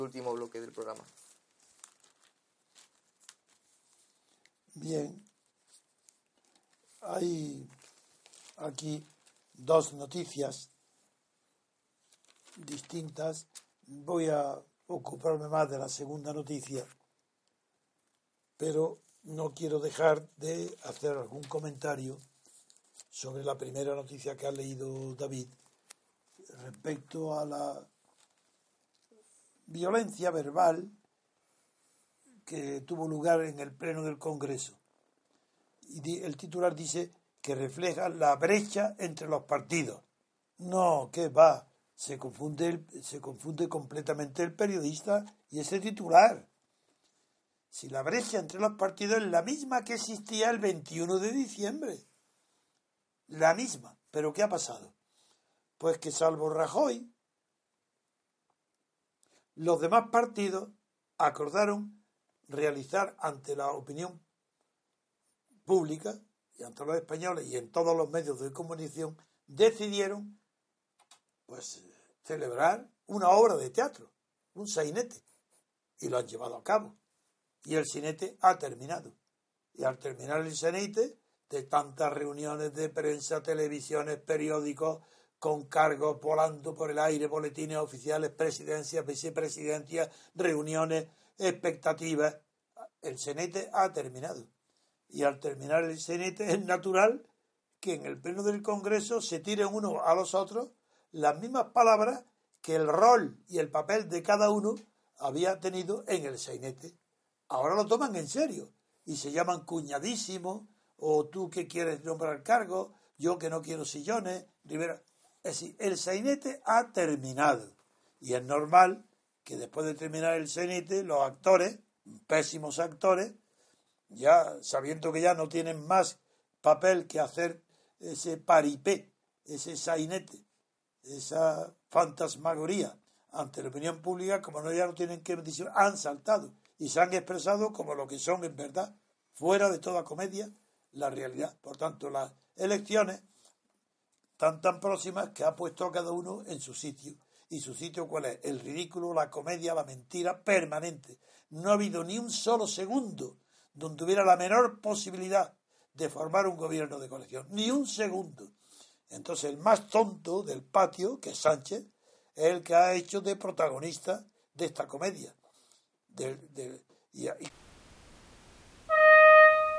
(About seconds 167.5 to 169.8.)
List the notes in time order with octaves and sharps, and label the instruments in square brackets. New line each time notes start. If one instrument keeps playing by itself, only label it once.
[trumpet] D#5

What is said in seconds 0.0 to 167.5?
último bloque del programa. Bien, hay aquí dos noticias distintas. Voy a ocuparme más de la segunda noticia, pero no quiero dejar de hacer algún comentario sobre la primera noticia que ha leído David respecto a la violencia verbal que tuvo lugar en el Pleno del Congreso. Y el titular dice que refleja la brecha entre los partidos. No, que va se confunde, se confunde completamente el periodista y ese titular. Si la brecha entre los partidos es la misma que existía el 21 de diciembre. La misma. ¿Pero qué ha pasado? Pues que salvo Rajoy, los demás partidos acordaron realizar ante la opinión pública y ante los españoles y en todos los medios de comunicación decidieron pues celebrar una obra de teatro, un sainete, y lo han llevado a cabo. Y el sainete ha terminado. Y al terminar el sainete, de tantas reuniones de prensa, televisiones, periódicos, con cargos volando por el aire, boletines oficiales, presidencias, vicepresidencias, reuniones, expectativas, el senete ha terminado. Y al terminar el senete es natural que en el pleno del Congreso se tiren uno a los otros las mismas palabras que el rol y el papel de cada uno había tenido en el sainete. Ahora lo toman en serio y se llaman cuñadísimo o tú que quieres nombrar cargo, yo que no quiero sillones, Rivera. Es decir, el sainete ha terminado y es normal que después de terminar el sainete los actores, pésimos actores, ya sabiendo que ya no tienen más papel que hacer ese paripé, ese sainete, esa fantasmagoría ante la opinión pública, como no ya no tienen que decir, han saltado y se han expresado como lo que son en verdad, fuera de toda comedia, la realidad. Por tanto, las elecciones tan tan próximas que ha puesto a cada uno en su sitio. ¿Y su sitio cuál es? El ridículo, la comedia, la mentira permanente. No ha habido ni un solo segundo donde hubiera la menor posibilidad de formar un gobierno de coalición. Ni un segundo. Entonces el más tonto del patio, que es Sánchez, es el que ha hecho de protagonista de esta comedia. y, y,